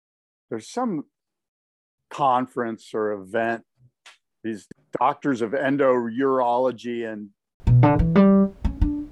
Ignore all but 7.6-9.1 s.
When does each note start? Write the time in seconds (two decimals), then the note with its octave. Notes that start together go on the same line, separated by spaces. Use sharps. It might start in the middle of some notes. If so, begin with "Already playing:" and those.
7.67 B2
7.83 D3
7.99 E3
8.15 G3
8.65 C#4
8.81 D4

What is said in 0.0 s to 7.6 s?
there's some conference or event these doctors of endourology and